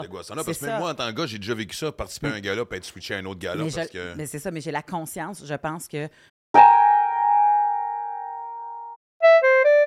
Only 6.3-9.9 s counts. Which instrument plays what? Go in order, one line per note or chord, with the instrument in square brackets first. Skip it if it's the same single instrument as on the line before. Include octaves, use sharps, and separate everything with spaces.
[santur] A#4 G5 G#5 A#5
[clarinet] E5
C5
D5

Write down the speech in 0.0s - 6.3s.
Là, Parce que même moi, en tant que gars, j'ai déjà vécu ça, participer à un gala, puis être switché à un autre gala. mais, parce je- que... mais c'est ça, mais j'ai la conscience, je pense que